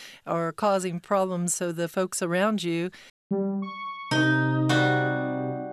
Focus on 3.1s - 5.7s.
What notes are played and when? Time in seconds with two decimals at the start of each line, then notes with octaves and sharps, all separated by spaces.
3.31 G3
3.62 C#6
4.11 C3 D#4
4.69 G3 F#4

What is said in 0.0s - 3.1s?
or causing problems so the folks around you